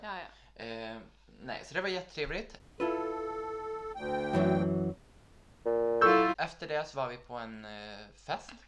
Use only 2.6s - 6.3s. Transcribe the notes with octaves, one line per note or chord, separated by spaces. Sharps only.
E4 F4 A4 B4
D2 G5
F#2 E3 F#3
A#2
F#3 E4 F4 A4 C#6 E6 G6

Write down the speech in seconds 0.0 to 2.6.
Ja, ja. Eh, nej, så det var jättetrevligt.